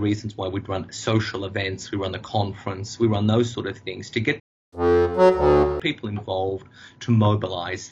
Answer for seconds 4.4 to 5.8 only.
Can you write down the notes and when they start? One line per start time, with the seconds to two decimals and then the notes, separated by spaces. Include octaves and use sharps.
4.75 F2
5.17 F#3
5.34 D2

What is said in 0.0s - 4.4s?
reasons why we'd run social events, we run the conference, we run those sort of things to get